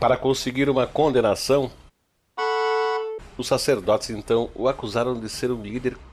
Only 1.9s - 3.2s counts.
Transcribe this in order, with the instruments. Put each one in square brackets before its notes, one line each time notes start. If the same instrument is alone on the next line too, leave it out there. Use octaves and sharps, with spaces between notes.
[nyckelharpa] A4 [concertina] F#5 B5 C#6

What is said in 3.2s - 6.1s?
os sacerdotes então o acusaram de ser um líder